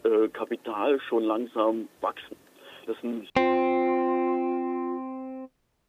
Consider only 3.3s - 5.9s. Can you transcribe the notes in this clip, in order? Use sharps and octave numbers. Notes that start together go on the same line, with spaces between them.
C4 F4